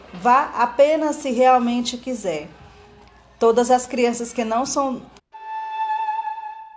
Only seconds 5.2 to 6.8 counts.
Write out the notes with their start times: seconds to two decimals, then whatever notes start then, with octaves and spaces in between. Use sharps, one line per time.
5.39 A5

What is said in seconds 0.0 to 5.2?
Vá apenas se realmente quiser. Todas as crianças que não são